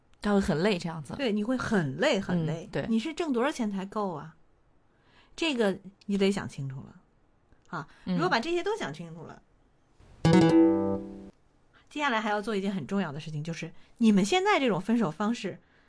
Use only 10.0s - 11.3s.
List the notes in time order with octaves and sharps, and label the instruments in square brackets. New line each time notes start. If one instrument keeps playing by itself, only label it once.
[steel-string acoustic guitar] E3
F#3
E3
G2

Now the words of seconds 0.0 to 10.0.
他会很累，这样子，对，你会很累很嗯累。对你是挣多少钱才够啊？这个你得想清楚了啊！嗯如果把这些都想清楚了，